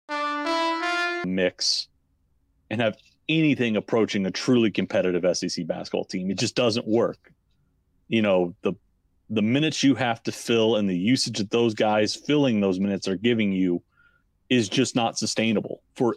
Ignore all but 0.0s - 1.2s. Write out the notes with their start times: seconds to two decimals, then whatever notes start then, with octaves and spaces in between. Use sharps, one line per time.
0.09 D4
0.45 E4
0.81 F4